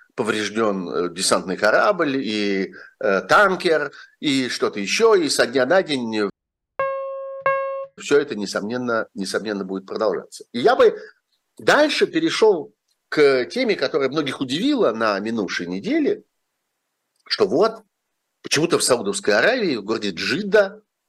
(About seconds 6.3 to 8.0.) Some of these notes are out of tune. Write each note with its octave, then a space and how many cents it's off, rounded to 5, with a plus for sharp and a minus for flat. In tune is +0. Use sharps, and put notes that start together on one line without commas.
C#5 -40
C#5 -35